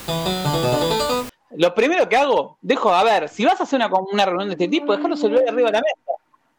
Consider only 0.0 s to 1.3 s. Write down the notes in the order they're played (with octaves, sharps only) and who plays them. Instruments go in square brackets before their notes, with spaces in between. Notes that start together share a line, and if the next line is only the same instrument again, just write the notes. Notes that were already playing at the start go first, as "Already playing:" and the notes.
[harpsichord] E3
F#3
D3
E3
B2
D3
E3
A3
D4
B3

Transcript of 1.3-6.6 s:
Lo primero que hago, dejo, a ver, si vas a hacer una, una reunión de este tipo, déjalo celular arriba de la mesa.